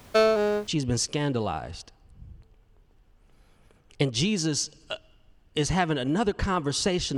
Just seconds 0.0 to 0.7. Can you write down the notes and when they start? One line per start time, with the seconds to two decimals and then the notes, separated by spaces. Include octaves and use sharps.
0.15 A3
0.36 G#3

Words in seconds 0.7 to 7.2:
she's been scandalized. And Jesus uh, is having another conversation